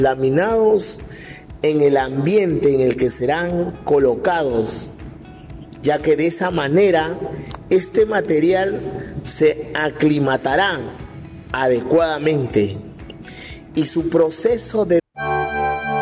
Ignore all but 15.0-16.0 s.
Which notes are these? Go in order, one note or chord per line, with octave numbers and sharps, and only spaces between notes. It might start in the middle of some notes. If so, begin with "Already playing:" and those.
D2 D3 A3 G5
D2 D3 A3
D3 A3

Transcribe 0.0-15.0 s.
laminados en el ambiente en el que serán colocados, ya que de esa manera este material se aclimatará adecuadamente y su proceso de